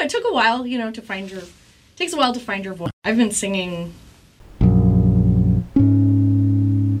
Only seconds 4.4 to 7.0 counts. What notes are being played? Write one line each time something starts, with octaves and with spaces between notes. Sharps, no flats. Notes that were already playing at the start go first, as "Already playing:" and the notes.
A#1 F#2
G#2 C#4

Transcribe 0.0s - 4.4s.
It took a while, you know, to find your. Takes a while to find your voice. I've been singing